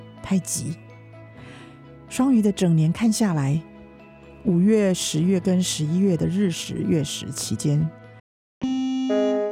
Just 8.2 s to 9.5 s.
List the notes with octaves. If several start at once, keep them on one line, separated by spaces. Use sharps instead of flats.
C4
G#3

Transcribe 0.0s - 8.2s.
太急。双鱼的整年看下来，五月、十月跟十一月的日食月食期间，